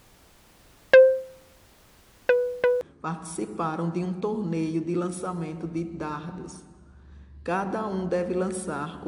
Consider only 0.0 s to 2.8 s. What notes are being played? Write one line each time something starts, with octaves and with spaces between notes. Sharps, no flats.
C5
B4
B4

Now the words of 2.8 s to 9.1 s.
participaram de um torneio de lançamento de dardos. Cada um deve lançar